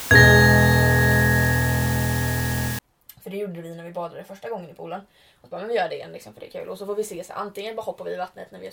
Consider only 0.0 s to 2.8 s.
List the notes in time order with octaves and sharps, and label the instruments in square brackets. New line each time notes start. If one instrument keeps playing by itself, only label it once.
[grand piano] E1 G#3 [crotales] G#6 A#6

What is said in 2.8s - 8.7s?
För det gjorde vi när vi badade första gången i poolen. Och så bara, men vi gör det igen liksom, för det är kul. Och så får vi se, så antingen bara hoppar vi i vattnet när vi har